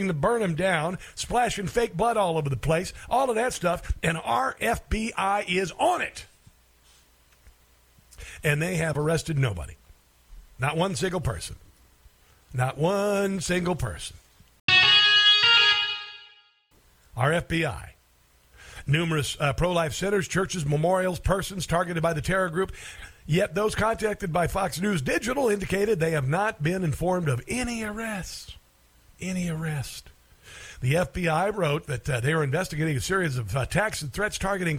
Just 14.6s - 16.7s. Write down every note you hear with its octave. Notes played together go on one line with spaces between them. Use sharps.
F#4
G#4
A#4
G#4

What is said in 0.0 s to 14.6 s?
to burn them down, splashing fake blood all over the place, all of that stuff. And our FBI is on it and they have arrested nobody. Not one single person. Not one single person.